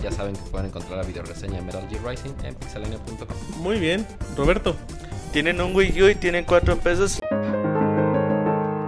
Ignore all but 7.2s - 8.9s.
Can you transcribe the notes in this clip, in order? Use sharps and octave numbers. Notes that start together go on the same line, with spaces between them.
D#5
G#2 C#5
G#2
C5
D#3
A4
G#2
D#3 C5
G#2 C#5
G#2 C#5
D#3 A4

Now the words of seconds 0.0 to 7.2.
Ya saben que pueden encontrar la video reseña de Metal Gear Rising en pixelania.com. Muy bien. Roberto. Tienen un Wii U y tienen 4 pesos.